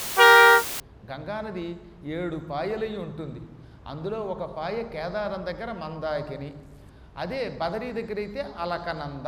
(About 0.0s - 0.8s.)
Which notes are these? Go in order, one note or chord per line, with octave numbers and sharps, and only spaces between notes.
G4 A#4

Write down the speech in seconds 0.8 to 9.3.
గంగానది ఏడు పాయలై ఉంటుంది. అందులో ఒక పాయ కేదారం దగ్గర మందాకిని అదే బదరీ దగ్గర అయితే అలకనంద